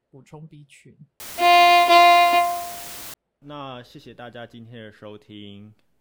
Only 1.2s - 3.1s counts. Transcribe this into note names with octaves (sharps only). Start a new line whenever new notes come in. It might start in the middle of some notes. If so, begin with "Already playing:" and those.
F4
F4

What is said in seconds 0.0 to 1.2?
补充 B 群。